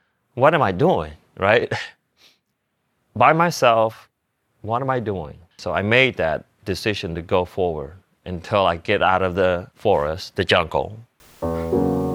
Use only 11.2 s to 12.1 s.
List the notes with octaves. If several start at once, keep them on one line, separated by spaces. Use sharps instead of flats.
E2
C#3 F#3 A#3